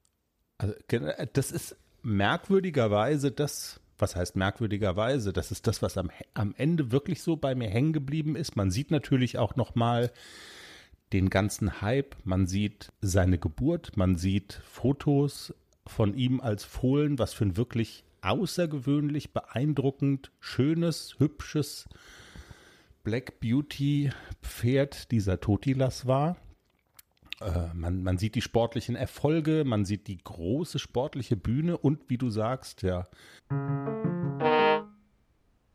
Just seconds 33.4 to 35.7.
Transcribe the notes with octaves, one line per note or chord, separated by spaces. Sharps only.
C#3
C#3
A3
F3
C#3
D#3 B3
G#3